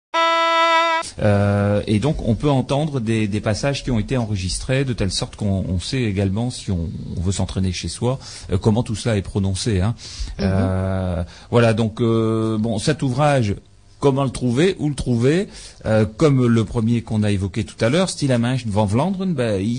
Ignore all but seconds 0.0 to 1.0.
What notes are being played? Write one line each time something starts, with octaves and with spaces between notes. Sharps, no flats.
E4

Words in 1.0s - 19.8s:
Euh, et donc, on peut entendre des, des passages qui ont été enregistrés, de telle sorte qu'on on sait également, si on, on veut s'entraîner chez soi, euh, comment tout cela est prononcé. Hein. Euh, voilà, donc euh, bon, cet ouvrage. Comment le trouver Où le trouver Euh, Comme le premier qu'on a évoqué tout à l'heure, main van Vlaanderen, ben, il